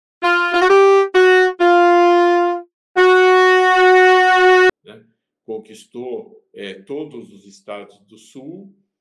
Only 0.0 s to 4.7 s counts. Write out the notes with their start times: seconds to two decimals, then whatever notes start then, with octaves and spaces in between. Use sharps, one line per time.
0.23 F4
0.53 F4
0.61 F#4
0.69 G4
1.14 F#4
1.60 F4
2.97 F#4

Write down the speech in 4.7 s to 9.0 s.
né? conquistou é, todos os estados do Sul